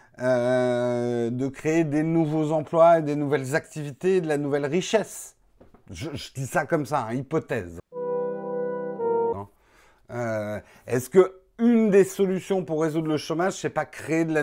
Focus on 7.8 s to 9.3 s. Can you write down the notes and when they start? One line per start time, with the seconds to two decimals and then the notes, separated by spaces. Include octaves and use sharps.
7.93 E3 G3 C4 B4
8.46 B4
8.97 A2 F#3 A#3 A#4